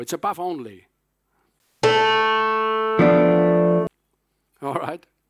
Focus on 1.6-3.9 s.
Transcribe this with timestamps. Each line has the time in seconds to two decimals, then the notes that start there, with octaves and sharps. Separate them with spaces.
1.83 A3
2.99 F3 B3 D4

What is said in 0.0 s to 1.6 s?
It's above only.